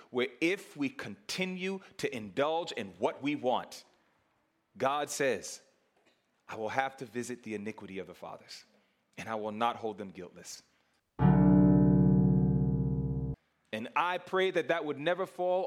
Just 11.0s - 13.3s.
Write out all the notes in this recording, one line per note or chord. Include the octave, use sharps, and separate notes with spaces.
C2 D3 F#3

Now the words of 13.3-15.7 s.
And I pray that that would never fall